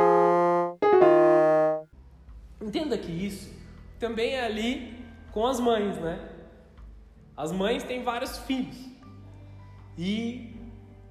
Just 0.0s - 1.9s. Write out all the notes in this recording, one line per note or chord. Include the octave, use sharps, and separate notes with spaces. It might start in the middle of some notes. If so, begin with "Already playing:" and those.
Already playing: F3 G#4
G#4
F#4
D#3 F4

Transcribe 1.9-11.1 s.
Entenda que isso também é ali com as mães, né? As mães têm vários filhos e